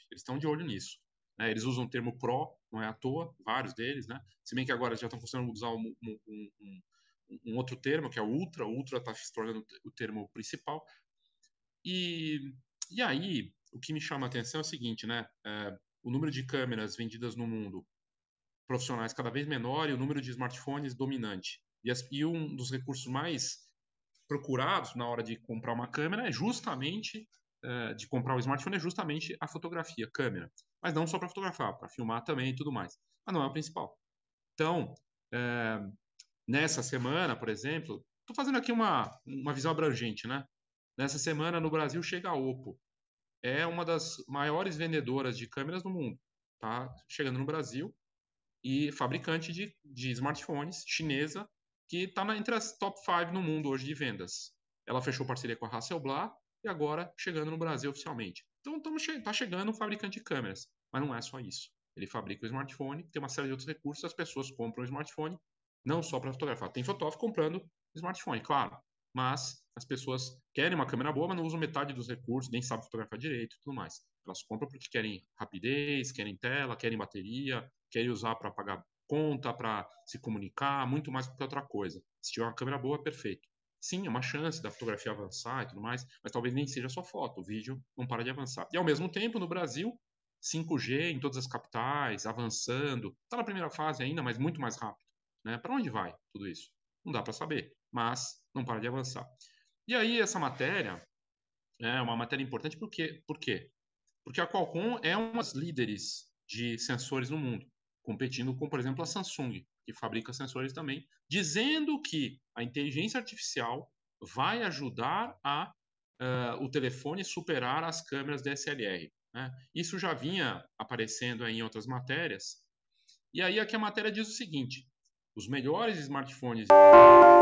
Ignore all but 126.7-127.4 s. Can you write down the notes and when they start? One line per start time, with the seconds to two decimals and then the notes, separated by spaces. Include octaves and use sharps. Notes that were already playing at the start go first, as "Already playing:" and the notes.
Already playing: G3 D4 G4
126.93 F4
127.22 F4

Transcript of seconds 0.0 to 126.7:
Eles estão de olho nisso. Né? Eles usam o termo Pro, não é à toa, vários deles, né? Se bem que agora já estão a usar um, um, um, um, outro termo, que é Ultra. O Ultra está se tornando o termo principal. E, e aí, o que me chama a atenção é o seguinte, né? É, o número de câmeras vendidas no mundo profissionais cada vez menor e o número de smartphones dominante. E, as, e um dos recursos mais procurados na hora de comprar uma câmera é justamente uh, de comprar o smartphone é justamente a fotografia, câmera. Mas não só para fotografar, para filmar também e tudo mais. Mas não é o principal. Então, uh, nessa semana, por exemplo, estou fazendo aqui uma, uma visão abrangente, né? Nessa semana, no Brasil, chega a Oppo. É uma das maiores vendedoras de câmeras do mundo. Tá chegando no Brasil e fabricante de, de smartphones chinesa que está entre as top 5 no mundo hoje de vendas. Ela fechou parceria com a Hasselblad e agora chegando no Brasil oficialmente. Então está chegando um fabricante de câmeras, mas não é só isso. Ele fabrica o smartphone, tem uma série de outros recursos, as pessoas compram o smartphone não só para fotografar. Tem fotógrafo comprando smartphone, claro, mas as pessoas querem uma câmera boa, mas não usam metade dos recursos, nem sabem fotografar direito e tudo mais. Elas compram porque querem rapidez, querem tela, querem bateria, querem usar para pagar conta, para se comunicar, muito mais do que outra coisa. Se tiver uma câmera boa, perfeito. Sim, é uma chance da fotografia avançar e tudo mais, mas talvez nem seja só foto, o vídeo não para de avançar. E ao mesmo tempo, no Brasil, 5G em todas as capitais, avançando, está na primeira fase ainda, mas muito mais rápido. Né? Para onde vai tudo isso? Não dá para saber, mas não para de avançar. E aí, essa matéria é uma matéria importante por quê? Por quê? Porque a Qualcomm é uma das líderes de sensores no mundo competindo com, por exemplo, a Samsung, que fabrica sensores também, dizendo que a inteligência artificial vai ajudar a uh, o telefone superar as câmeras DSLR. Né? Isso já vinha aparecendo em outras matérias. E aí aqui a matéria diz o seguinte: os melhores smartphones